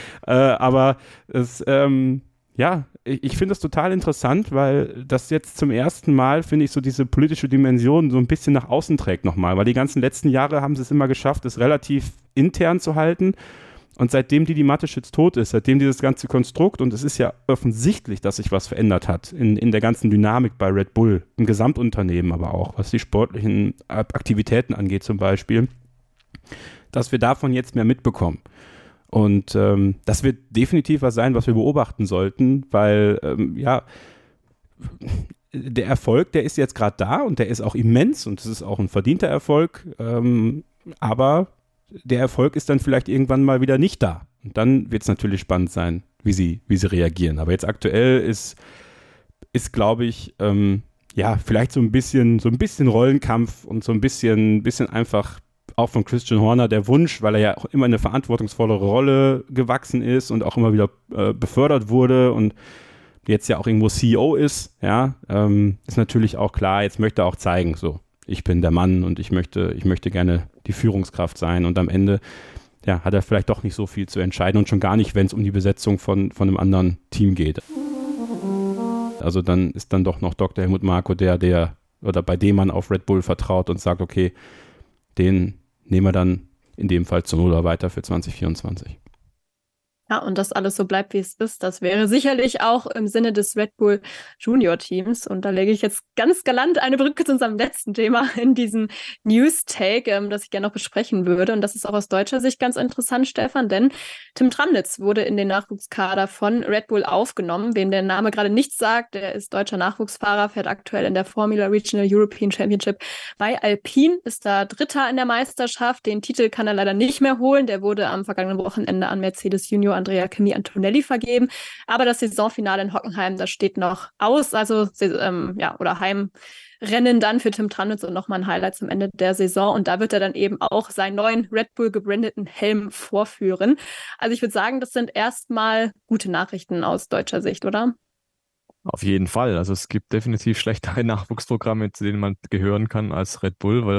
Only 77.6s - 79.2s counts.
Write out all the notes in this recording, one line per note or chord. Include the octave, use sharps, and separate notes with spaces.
D#4
C4
D4
C4
D4
A#3
A#3
F3
G3
A#3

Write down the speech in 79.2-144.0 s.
Also dann ist dann doch noch Dr. Helmut Marko der, der oder bei dem man auf Red Bull vertraut und sagt, okay, den nehmen wir dann in dem Fall zu Null weiter für 2024. Ja, und das alles so bleibt, wie es ist. Das wäre sicherlich auch im Sinne des Red Bull Junior Teams. Und da lege ich jetzt ganz galant eine Brücke zu unserem letzten Thema in diesem News-Take, ähm, das ich gerne noch besprechen würde. Und das ist auch aus deutscher Sicht ganz interessant, Stefan, denn Tim Tramnitz wurde in den Nachwuchskader von Red Bull aufgenommen. Wem der Name gerade nichts sagt, der ist deutscher Nachwuchsfahrer, fährt aktuell in der Formula Regional European Championship bei Alpine, ist da Dritter in der Meisterschaft. Den Titel kann er leider nicht mehr holen. Der wurde am vergangenen Wochenende an Mercedes Junior Andrea Chemie Antonelli vergeben. Aber das Saisonfinale in Hockenheim, das steht noch aus. Also, ähm, ja, oder Heimrennen dann für Tim Tranitz und nochmal ein Highlight zum Ende der Saison. Und da wird er dann eben auch seinen neuen Red Bull gebrandeten Helm vorführen. Also, ich würde sagen, das sind erstmal gute Nachrichten aus deutscher Sicht, oder? Auf jeden Fall. Also es gibt definitiv schlechtere Nachwuchsprogramme, zu denen man gehören kann als Red Bull, weil